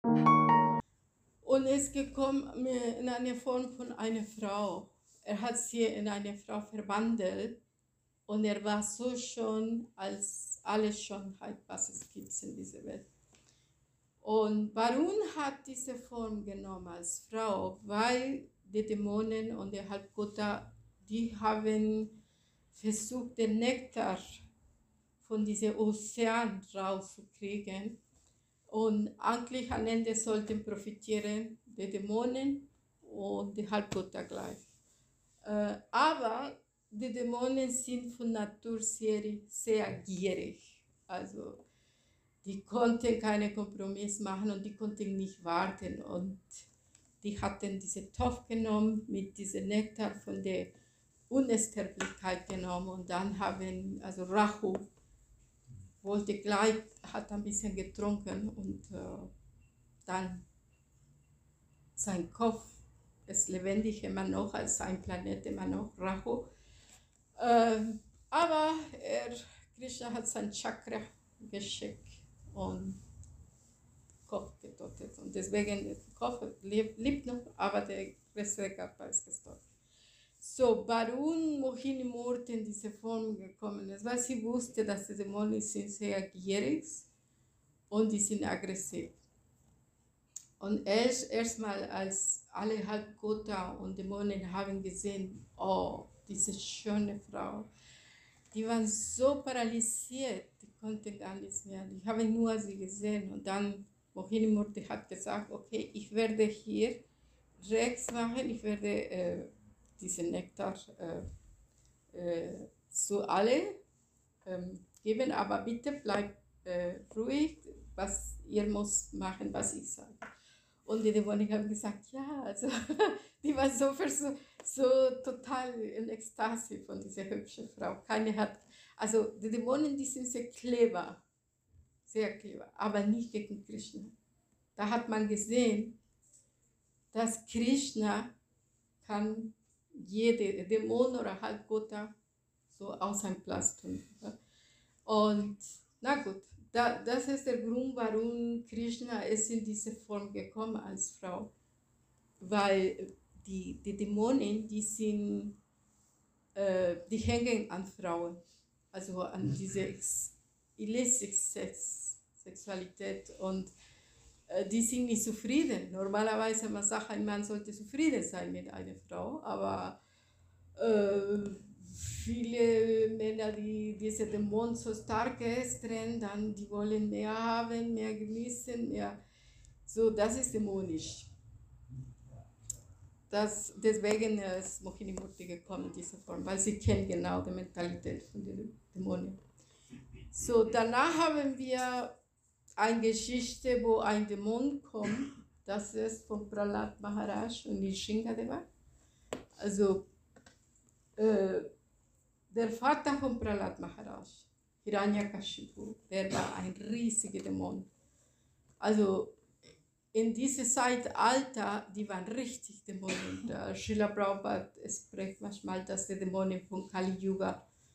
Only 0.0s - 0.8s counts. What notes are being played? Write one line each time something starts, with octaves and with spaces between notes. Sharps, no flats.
D#3 A#3
C#6
A#5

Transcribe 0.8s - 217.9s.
Und es gekommen in eine Form von einer Frau. Er hat sie in eine Frau verwandelt und er war so schon als alle Schönheit, was es gibt in dieser Welt. Und Barun hat diese Form genommen als Frau, weil die Dämonen und der Halbgötter, die haben versucht, den Nektar von diesem Ozean rauszukriegen. Und eigentlich am Ende sollten profitieren die Dämonen und die Halbgötter gleich. Äh, aber die Dämonen sind von Natur sehr, sehr gierig. Also die konnten keine Kompromiss machen und die konnten nicht warten. Und die hatten diesen Topf genommen mit diesem Nektar von der Unsterblichkeit genommen und dann haben, also Rahu wollte gleich, hat ein bisschen getrunken und äh, dann sein Kopf ist lebendig immer noch als sein Planet immer noch Rahu. Äh, aber er, Krishna hat sein Chakra geschickt und Kopf getötet. Und deswegen, der Kopf lebt, noch, aber der Rest der Körper ist gestorben. So, warum Mohini Murti in diese Form gekommen ist, weil sie wusste, dass die Dämonen sind sehr gierig und die sind aggressiv. Und erst erstmal, als alle Halbgötter und Dämonen haben gesehen, oh, diese schöne Frau, die waren so paralysiert, die konnten gar nichts mehr. Ich habe nur sie gesehen und dann Mohini Murti hat gesagt, okay, ich werde hier rechts machen, ich werde äh, diesen Nektar äh, äh, zu alle ähm, geben, aber bitte bleibt äh, ruhig, was ihr muss machen, was ich sage. Und die Dämonen haben gesagt, ja, also die war so, so, so total in Ekstase von dieser hübschen Frau. Keine hat, also die Dämonen, die sind sehr clever, sehr clever, aber nicht gegen Krishna. Da hat man gesehen, dass Krishna kann jede Dämon oder Halbgötter so aus seinem Platz tun. Und na gut, da, das ist der Grund, warum Krishna ist in diese Form gekommen als Frau. Weil die, die Dämonen, die sind, äh, die hängen an Frauen. Also an diese illicit Sex, Sexualität und die sind nicht zufrieden. Normalerweise man sagt, ein Mann sollte zufrieden sein mit einer Frau, aber äh, viele Männer, die diese Dämon so stark ist dann die wollen mehr haben, mehr genießen, mehr. So, das ist dämonisch. Das, deswegen ist Mohini Murti gekommen in dieser Form, weil sie kennt genau die Mentalität von den Dämonen. So, danach haben wir eine Geschichte, wo ein Dämon kommt. Das ist von Pralat Maharaj und Nishingadeva. Also, äh, der Vater von Pralat Maharaj, Hiranyakashipu, der war ein riesiger Dämon. Also, in diesem Zeitalter, die waren richtig Dämonen. Der Srila Prabhupada spricht manchmal, dass die Dämonen von Kali Yuga,